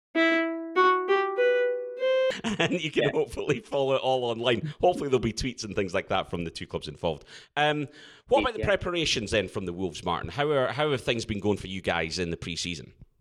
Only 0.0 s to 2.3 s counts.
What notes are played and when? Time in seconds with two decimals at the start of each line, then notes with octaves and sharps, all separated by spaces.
0.16 E4
0.76 F#4
1.08 G4
1.38 B4
1.99 C5